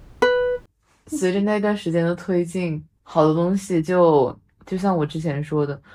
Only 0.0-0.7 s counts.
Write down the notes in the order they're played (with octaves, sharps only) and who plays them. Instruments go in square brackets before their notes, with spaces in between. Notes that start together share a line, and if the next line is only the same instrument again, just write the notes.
[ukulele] B4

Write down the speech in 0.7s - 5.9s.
随着那段时间的推进，好多东西就就像我之前说的，